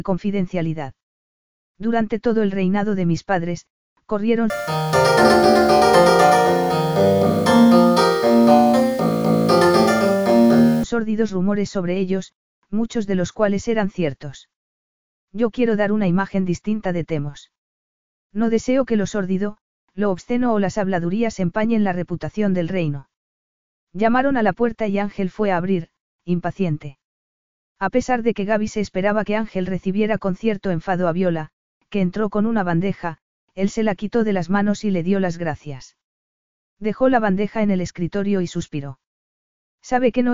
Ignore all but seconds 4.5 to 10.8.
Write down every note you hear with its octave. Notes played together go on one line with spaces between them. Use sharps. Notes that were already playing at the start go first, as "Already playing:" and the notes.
Already playing: D5 F5
D#3
C3 D5 F5
G4 A#4
D2 F4 A4
G4
F4 A4
D2 G4
F4
D3 G4
G4 A#4
F3 A4 C5
G4 A#4
D3 D5 F5
A#4 D5
F2
D#3
G2
A1
A#3 A4 C5
F3
D#4 G4 A#4
A#2
D3
C4
A1
A1
F3 G4
F4 A4
A2 G4
D5 F5
G3
A#2
D#2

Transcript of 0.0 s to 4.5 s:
confidencialidad. Durante todo el reinado de mis padres, corrieron